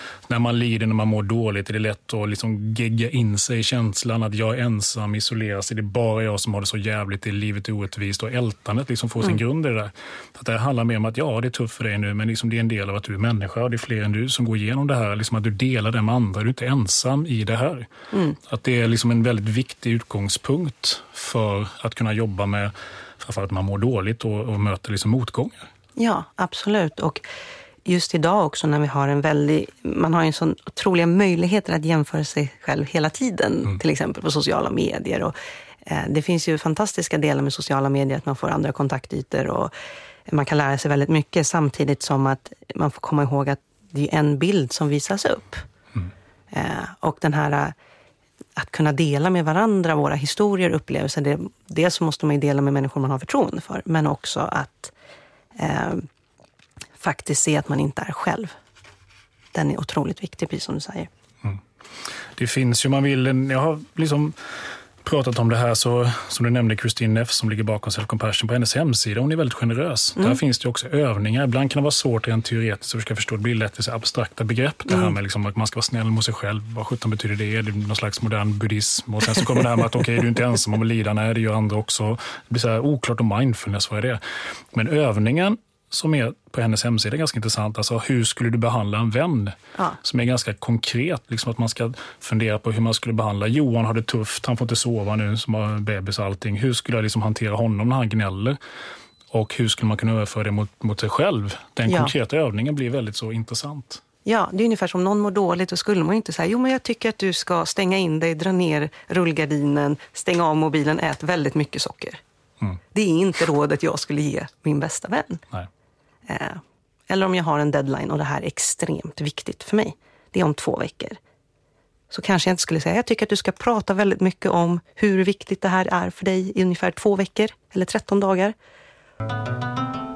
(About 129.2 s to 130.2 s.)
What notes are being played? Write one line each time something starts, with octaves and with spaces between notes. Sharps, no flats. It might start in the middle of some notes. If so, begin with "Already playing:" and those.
Already playing: A2 C#4
B3
B2
B3
C4
A3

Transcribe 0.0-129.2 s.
när man lider, när man mår dåligt, är det lätt att liksom gegga in sig i känslan att jag är ensam, isolerar sig, det är bara jag som har det så jävligt, det är livet orättvist och ältandet liksom får sin mm. grund i det där. Att det handlar mer om att ja, det är tufft för dig nu, men liksom det är en del av att du är människa och det är fler än du som går igenom det här. Liksom att du delar det med andra, du är inte ensam i det här. Mm. Att det är liksom en väldigt viktig utgångspunkt för att kunna jobba med framför att man mår dåligt och, och möter liksom motgångar. Ja, absolut. Och just idag också när vi har en väldigt, man har en sån otroliga möjligheter att jämföra sig själv hela tiden, mm. till exempel på sociala medier. Och, eh, det finns ju fantastiska delar med sociala medier, att man får andra kontaktytor och man kan lära sig väldigt mycket samtidigt som att man får komma ihåg att det är en bild som visas upp. Mm. Eh, och den här eh, att kunna dela med varandra våra historier och upplevelser. Det, dels måste man ju dela med människor man har förtroende för, men också att eh, faktiskt se att man inte är själv. Den är otroligt viktig, precis som du säger. Mm. Det finns ju, man vill, jag har liksom pratat om det här, så, som du nämnde, Christine Neff som ligger bakom Self Compassion, på hennes hemsida, hon är väldigt generös. Mm. Där finns det också övningar. Ibland kan det vara svårt rent teoretiskt att försöka förstå. Det blir lätt så abstrakta begrepp. Det här mm. med liksom att man ska vara snäll mot sig själv. Vad sjutton betyder det? Är det någon slags modern buddhism? Och sen så kommer det här med att okej, okay, du är inte ensam om att lida. Nej, det gör andra också. Det blir så här oklart om mindfulness, vad är det? Men övningen som är på hennes hemsida ganska intressant. Alltså hur skulle du behandla en vän? Ja. Som är ganska konkret. Liksom att man ska fundera på hur man skulle behandla Johan har det tufft, han får inte sova nu som har bebis och allting. Hur skulle jag liksom hantera honom när han gnäller? Och hur skulle man kunna överföra det mot, mot sig själv? Den ja. konkreta övningen blir väldigt så intressant. Ja, det är ungefär som någon mår dåligt, då skulle man inte säga jo men jag tycker att du ska stänga in dig, dra ner rullgardinen, stänga av mobilen, ät väldigt mycket socker. Mm. Det är inte rådet jag skulle ge min bästa vän. Nej. Eh, eller om jag har en deadline och det här är extremt viktigt för mig. Det är om två veckor. Så kanske jag inte skulle säga, jag tycker att du ska prata väldigt mycket om hur viktigt det här är för dig i ungefär två veckor eller 13 dagar.